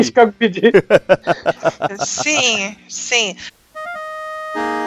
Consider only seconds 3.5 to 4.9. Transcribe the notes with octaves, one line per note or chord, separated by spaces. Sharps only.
D#5
F5
D#5
A#3 D#4 G#4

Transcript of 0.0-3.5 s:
Chicago pedir. Sim, sim.